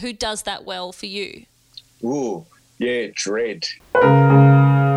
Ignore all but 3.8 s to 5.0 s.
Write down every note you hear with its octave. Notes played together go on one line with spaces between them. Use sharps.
B4
C#3 A#4
C#3